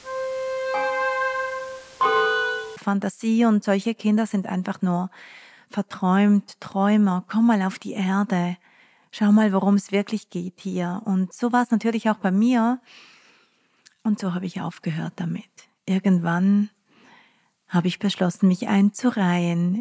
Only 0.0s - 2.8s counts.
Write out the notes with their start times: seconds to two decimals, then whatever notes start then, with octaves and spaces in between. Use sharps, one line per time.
0.05 C5
0.74 G#5
2.01 A4 B4 G5 C6